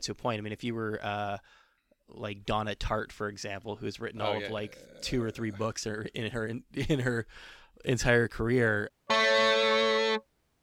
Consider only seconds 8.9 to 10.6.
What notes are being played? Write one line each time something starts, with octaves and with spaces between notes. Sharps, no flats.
A3 C#5